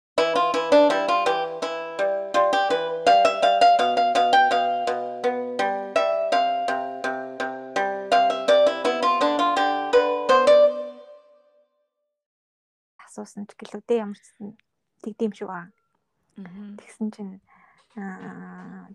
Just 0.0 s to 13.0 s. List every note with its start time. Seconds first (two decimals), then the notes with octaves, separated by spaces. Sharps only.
0.18 E3 E4
0.36 F4
0.54 E3 E4
0.72 D4
0.90 G3 E4
1.08 F4
1.26 E3 G4
1.62 E3 E4
1.99 G3
2.34 G3 F4
2.53 G4
2.70 E3 B4
3.07 G3 F5
3.25 E5
3.42 G3 F5
3.61 F5
3.79 B2 F5
3.97 F5
4.15 B2 F5
4.33 G5
4.51 B2 F5
4.87 B2
5.24 B3
5.59 G3
5.96 G3 E5
6.32 C3 F5
6.68 C3
7.04 C3
7.40 C3
7.76 G3
8.12 C3 F5
8.30 E5
8.48 C3 D5
8.66 E4
8.84 B3 E4
9.03 F4
9.21 D3 D4
9.39 F4
9.56 D3 G4
9.93 D3 B4
10.29 B3 C5
10.47 D5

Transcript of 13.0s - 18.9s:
асуусан ч гэлөө дээ ямар ч тэгдэм шиг аа. Тэгсэн чинь аа